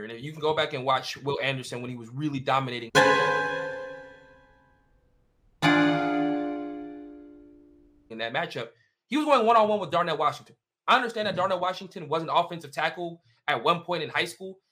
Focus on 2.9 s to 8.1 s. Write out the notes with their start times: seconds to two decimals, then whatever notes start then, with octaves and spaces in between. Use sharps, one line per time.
2.95 B4 C5 G#5 A5 B5
5.62 D4 F4 G#4 D5 F#5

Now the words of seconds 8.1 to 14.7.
in that matchup, he was going one on one with Darnell Washington. I understand that Darnell Washington was an offensive tackle at one point in high school,